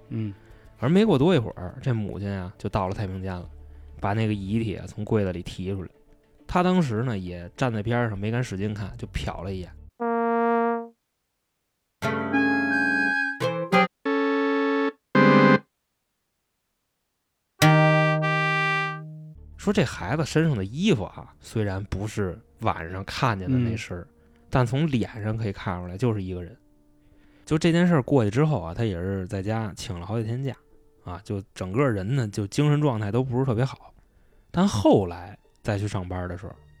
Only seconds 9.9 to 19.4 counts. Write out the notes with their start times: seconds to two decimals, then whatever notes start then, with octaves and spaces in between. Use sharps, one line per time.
10.01 A#3
12.02 G2 C#3 A3
12.34 C#4 G#5
12.69 G6
13.40 E3 B4 C5
13.72 F3 F#3 C4 G4 G#4 G5
14.05 C#4 A4
15.15 D3 G3 G#3 B3 C4 C5
17.62 D#3 G4
18.23 G4